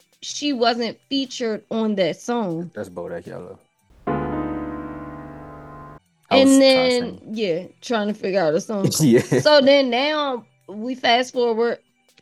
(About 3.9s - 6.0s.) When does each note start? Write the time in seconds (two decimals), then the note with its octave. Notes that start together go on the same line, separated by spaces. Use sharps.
4.07 D2 D3 G#3 B3 F4
4.32 D#4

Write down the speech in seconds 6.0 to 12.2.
and then yeah, trying to figure out a song. yeah. So then now we fast forward